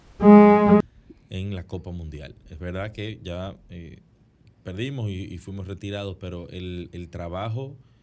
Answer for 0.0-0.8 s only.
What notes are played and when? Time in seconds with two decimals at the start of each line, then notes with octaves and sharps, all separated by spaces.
0.23 G#3